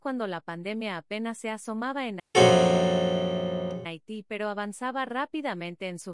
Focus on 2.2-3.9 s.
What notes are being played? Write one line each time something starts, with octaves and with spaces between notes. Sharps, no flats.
A#1 F#2 C4 F#4 A4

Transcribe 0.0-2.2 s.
cuando la pandemia apenas se asomaba en